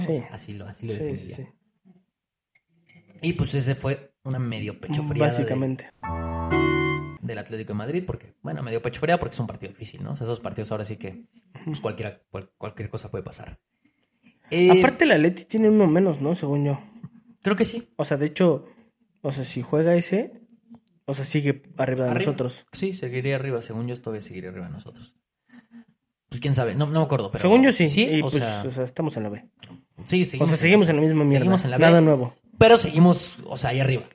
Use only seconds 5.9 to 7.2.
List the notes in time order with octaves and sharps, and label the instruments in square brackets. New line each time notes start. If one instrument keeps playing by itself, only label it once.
[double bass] E2 [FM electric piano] A5 C#6 E6
[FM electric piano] D3 E4 [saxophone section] F#4 [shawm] C6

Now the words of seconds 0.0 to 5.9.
O Sí. sea, así lo, así lo Sí, definiría. sí. Y pues ese fue una medio pecho fría Básicamente.